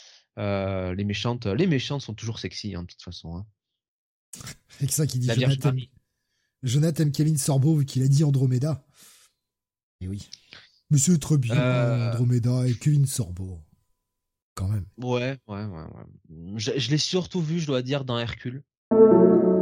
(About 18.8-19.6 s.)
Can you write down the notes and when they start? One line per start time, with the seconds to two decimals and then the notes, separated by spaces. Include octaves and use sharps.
18.91 A3
19.11 F#3
19.31 D#4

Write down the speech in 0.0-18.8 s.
Euh, les méchantes, les méchantes sont toujours sexy, hein, de toute façon. Hein. Alexin qui dit La Jonathan. Jonathan aime Kevin Sorbo vu qu'il a dit Andromeda. Et oui. Monsieur très bien Euh. Andromeda et Kevin Sorbo. Quand même. Ouais, ouais, ouais, ouais. Je, je l'ai surtout vu, je dois dire, dans Hercule.